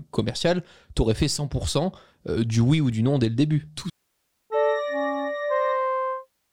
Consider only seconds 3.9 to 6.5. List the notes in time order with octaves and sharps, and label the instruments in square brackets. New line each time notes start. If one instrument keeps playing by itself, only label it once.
[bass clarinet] A4 [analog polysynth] D5 A#6
[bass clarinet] C#4
C5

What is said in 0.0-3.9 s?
commercial, tu aurais fait 100% euh, du oui ou du non dès le début. Tout